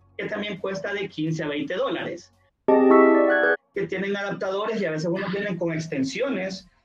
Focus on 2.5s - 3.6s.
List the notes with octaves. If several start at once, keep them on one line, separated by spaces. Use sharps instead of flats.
C4 G4 G#4 D#5 A5
E4 C#6 E6 B6
D5
F#5 F#6 G#6
G#4 B4 G6 G#6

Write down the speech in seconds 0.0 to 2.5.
que también cuesta de 15 a 20 dólares,